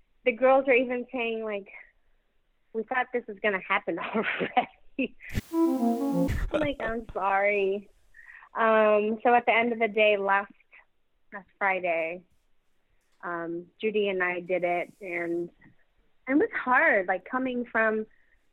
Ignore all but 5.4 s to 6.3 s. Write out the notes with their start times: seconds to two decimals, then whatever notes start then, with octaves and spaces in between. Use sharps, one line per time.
5.53 E4
5.67 C4
5.79 A#3
6.00 C#4
6.13 F3